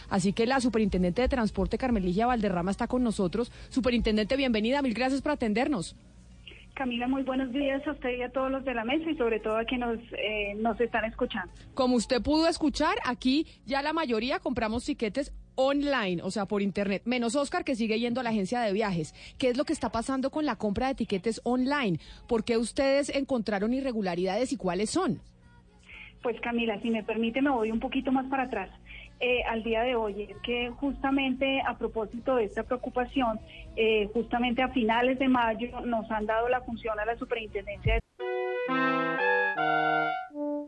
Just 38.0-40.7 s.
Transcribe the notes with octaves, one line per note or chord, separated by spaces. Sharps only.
F#4 B4
E3 C4
G3 B4 G#5 A5
D#3 F5 F#5
D4